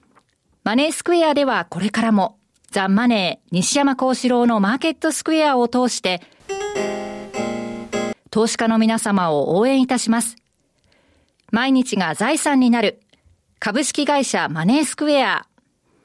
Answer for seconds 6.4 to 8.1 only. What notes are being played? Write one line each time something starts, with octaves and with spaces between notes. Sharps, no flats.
G4
G#4
C3 F3 G#3 G4
A#2 G#3 C4
A#2 G#3 C4 G#4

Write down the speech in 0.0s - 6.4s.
マネースクエアではこれからもザ・マネー西山幸四郎のマーケットスクエアを通して